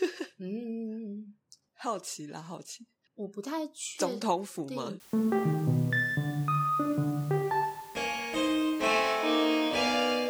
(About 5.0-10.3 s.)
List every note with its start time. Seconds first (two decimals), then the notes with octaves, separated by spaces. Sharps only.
5.13 A3
5.32 G4
5.45 D#3
5.67 B2
5.93 A6
6.17 D3
6.48 D#6
6.80 D4
6.97 D3
7.31 G4
7.51 A5
7.95 A#3 C#4
8.33 D#4 C5
8.81 A3 C4 F#4 G#5
9.21 A#3 D#4
9.72 B2 B4 D5 F5 G#5